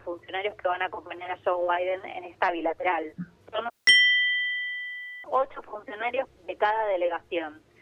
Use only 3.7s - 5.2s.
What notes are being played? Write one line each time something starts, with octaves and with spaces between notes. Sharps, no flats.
B6 G7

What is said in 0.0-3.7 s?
funcionarios que van a acompañar a Joe Biden en esta bilateral. Son